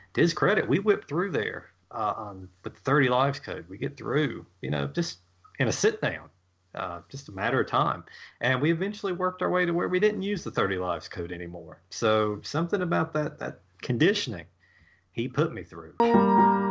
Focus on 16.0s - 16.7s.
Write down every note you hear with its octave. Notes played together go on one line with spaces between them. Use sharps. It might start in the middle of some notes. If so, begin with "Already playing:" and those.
Already playing: A#3 A#5
G3
G3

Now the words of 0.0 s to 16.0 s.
to his credit, we whipped through there uh, on with 30 lives code. We get through, you know, just in a sit down, uh, just a matter of time. And we eventually worked our way to where we didn't use the 30 lives code anymore. So something about that that conditioning he put me through.